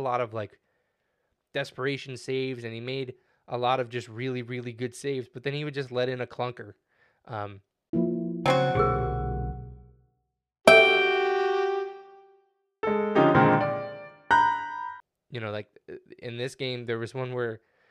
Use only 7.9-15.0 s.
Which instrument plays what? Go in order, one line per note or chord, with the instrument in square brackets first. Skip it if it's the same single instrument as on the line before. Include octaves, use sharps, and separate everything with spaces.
[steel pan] F3 A#3 E4
[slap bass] C#3 [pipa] F#3 C4 F#4
[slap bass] B1 A#2 D3 [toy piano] G4 G#4 A#4
[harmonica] F#4 G4 [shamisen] E5 [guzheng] G5
[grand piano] G#3 A4
D3 F3 C#4 D#4 G4
A#2 D3 D#3 G#3 C4
D5
A#5 B5 F#6 G6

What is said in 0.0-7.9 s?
lot of like desperation saves and he made a lot of just really really good saves. But then he would just let in a clunker. Um,